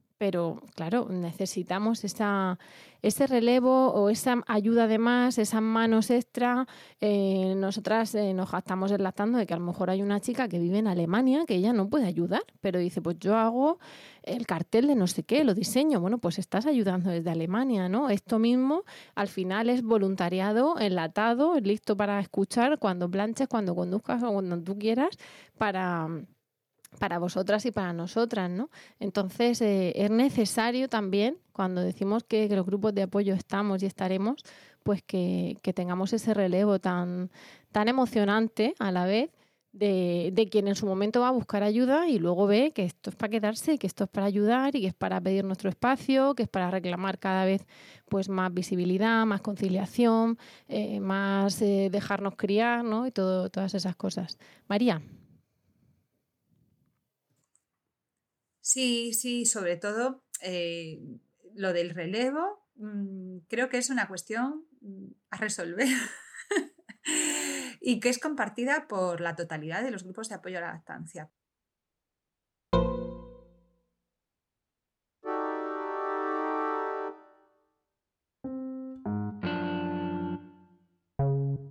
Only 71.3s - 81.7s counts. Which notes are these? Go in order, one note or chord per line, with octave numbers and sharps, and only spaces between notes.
A1 F3 A#3 B4 C5
D#4 F#4 G4 A4 D5
C4
G#2
F#2 F3 D4
C#3